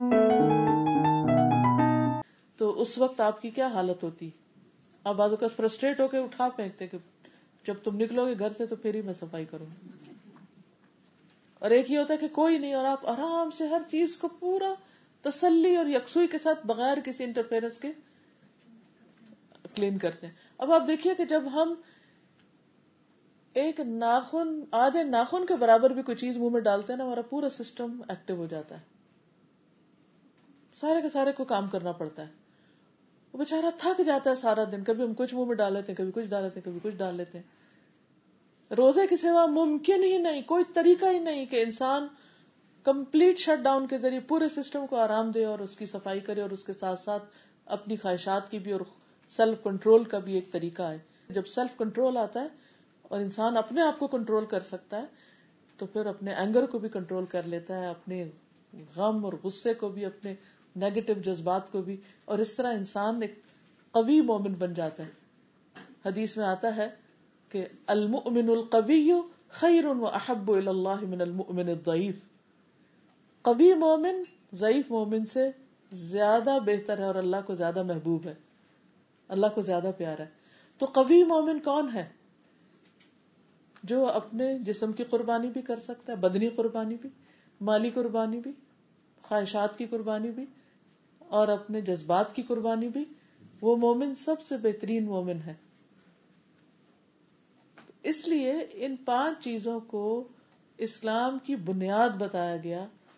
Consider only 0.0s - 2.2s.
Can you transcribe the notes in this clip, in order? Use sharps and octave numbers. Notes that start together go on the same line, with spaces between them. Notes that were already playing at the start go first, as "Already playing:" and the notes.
Already playing: B3
A3 E5
F#5
D#3
G#5
D#3 A5
G#5
D#3
A5
B2 E5
F#5
B2 G#5
B5
D#4 A5
D#4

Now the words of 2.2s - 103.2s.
تو اس وقت آپ کی کیا حالت ہوتی؟ آپ بازو کا فرسٹریٹ ہو کے اٹھا پھینکتے کہ جب تم نکلو گے گھر سے تو پھر ہی میں صفائی کروں اور ایک یہ ہوتا ہے کہ کوئی نہیں، اور آپ آرام سے ہر چیز کو پورا تسلی اور یکسوئی کے ساتھ بغیر کسی انٹرفیئرنس کے کلین کرتے ہیں۔ اب آپ دیکھیے کہ جب ہم ایک ناخن، آدھے ناخن کے برابر بھی کوئی چیز منہ میں ڈالتے ہیں نا، ہمارا پورا سسٹم ایکٹیو ہو جاتا ہے۔ سارے کے سارے کو کام کرنا پڑتا ہے۔ وہ بےچارا تھک جاتا ہے سارا دن۔ کبھی ہم کچھ منہ میں ڈال لیتے ہیں، کبھی کچھ ڈال لیتے ہیں، کبھی کچھ ڈال لیتے ہیں۔ روزے کی سوا ممکن ہی نہیں، کوئی طریقہ ہی نہیں کہ انسان کمپلیٹ شٹ ڈاؤن کے ذریعے پورے سسٹم کو آرام دے اور اس کی صفائی کرے اور اس کے ساتھ ساتھ اپنی خواہشات کی بھی اور سیلف کنٹرول کا بھی ایک طریقہ ہے۔ جب سیلف کنٹرول آتا ہے اور انسان اپنے آپ کو کنٹرول کر سکتا ہے، تو پھر اپنے اینگر کو بھی کنٹرول کر لیتا ہے، اپنے غم اور غصے کو بھی، اپنے نیگیٹو جذبات کو بھی اور اس طرح انسان ایک قوی مومن بن جاتا ہے۔ حدیث میں آتا ہے کہ المؤمن القوی خیر و احب اللہ من المؤمن الضعیف۔ قوی مومن ضعیف مومن سے زیادہ بہتر ہے اور اللہ کو زیادہ محبوب ہے۔ اللہ کو زیادہ پیارا ہے۔ تو قوی مومن کون ہے؟ جو اپنے جسم کی قربانی بھی کر سکتا ہے، بدنی قربانی بھی، مالی قربانی بھی، خواہشات کی قربانی بھی اور اپنے جذبات کی قربانی بھی، وہ مومن سب سے بہترین مومن ہے۔ اس لیے ان پانچ چیزوں کو اسلام کی بنیاد بتایا گیا